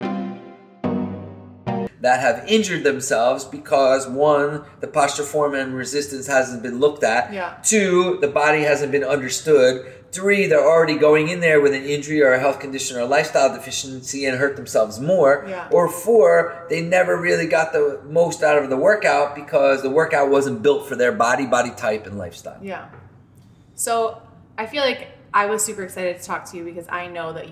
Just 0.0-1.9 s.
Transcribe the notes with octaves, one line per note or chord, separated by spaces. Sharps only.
B2 G3 C4 F4
G2 D#3 F#3 B3
B2 G3 A#3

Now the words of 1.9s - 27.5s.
that have injured themselves because one, the posture form and resistance hasn't been looked at. Yeah. Two, the body hasn't been understood. Three, they're already going in there with an injury or a health condition or a lifestyle deficiency and hurt themselves more. Yeah. Or four, they never really got the most out of the workout because the workout wasn't built for their body, body type, and lifestyle. Yeah. So I feel like I was super excited to talk to you because I know that